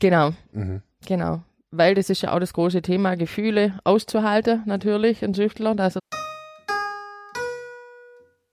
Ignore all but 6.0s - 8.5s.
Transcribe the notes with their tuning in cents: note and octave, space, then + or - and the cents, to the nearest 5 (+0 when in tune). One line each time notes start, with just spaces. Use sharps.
D#5 +0
G#4 -25
B4 -30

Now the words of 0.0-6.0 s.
genau, Mhm. genau. Weil das ist ja auch das große Thema, Gefühle auszuhalten, natürlich, ein Süchtler, dass er